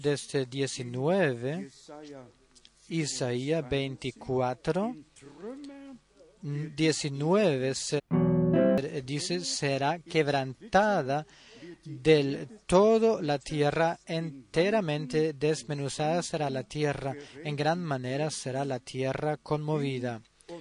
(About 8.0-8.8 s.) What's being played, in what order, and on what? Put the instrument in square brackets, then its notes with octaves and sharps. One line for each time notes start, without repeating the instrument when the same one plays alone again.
[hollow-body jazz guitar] E2 B2 F#3
G3 C4 E4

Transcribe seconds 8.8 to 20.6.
dice, será quebrantada del todo la tierra, enteramente desmenuzada será la tierra, en gran manera será la tierra conmovida.